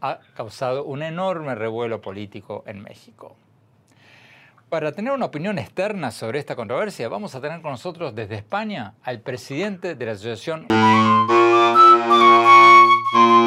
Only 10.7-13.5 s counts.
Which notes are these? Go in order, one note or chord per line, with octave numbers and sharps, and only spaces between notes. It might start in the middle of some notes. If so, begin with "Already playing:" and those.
Already playing: A2
B5
C#6
C6
A#2 C#6
D6
A#2 E6
D6
C#6
C#6
C#6
A#2 C6
C6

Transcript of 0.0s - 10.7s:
ha causado un enorme revuelo político en México. Para tener una opinión externa sobre esta controversia, vamos a tener con nosotros desde España al presidente de la Asociación